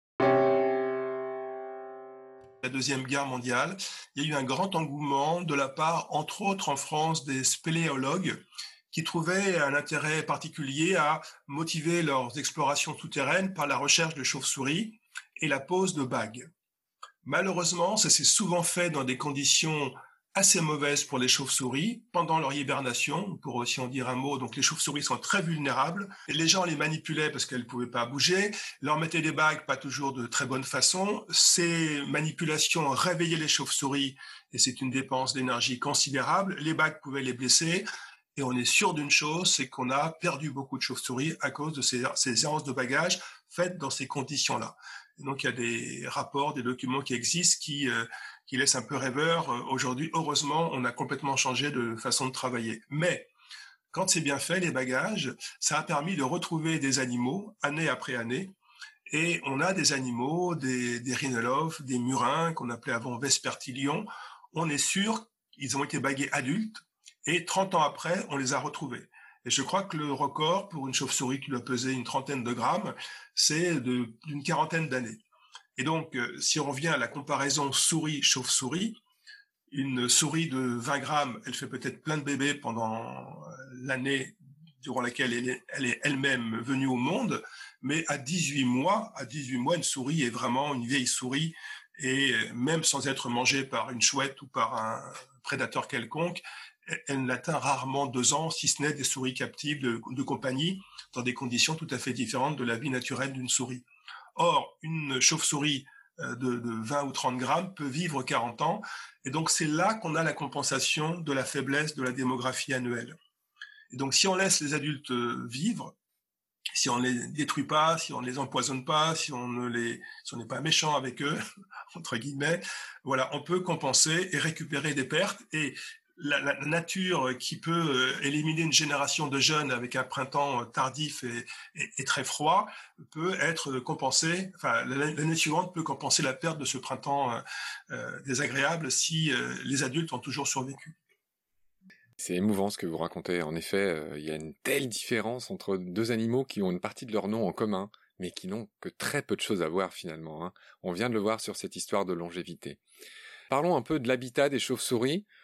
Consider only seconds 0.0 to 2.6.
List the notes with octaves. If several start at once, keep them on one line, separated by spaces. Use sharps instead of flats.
C3 C#4